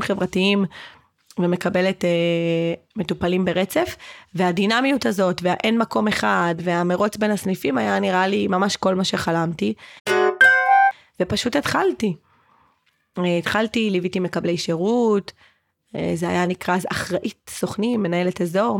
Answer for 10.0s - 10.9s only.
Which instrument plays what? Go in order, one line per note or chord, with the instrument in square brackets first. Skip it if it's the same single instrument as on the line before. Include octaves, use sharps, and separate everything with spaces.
[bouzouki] G#3 D4 F#4
[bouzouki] C5 F#5 [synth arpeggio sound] G6
[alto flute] G5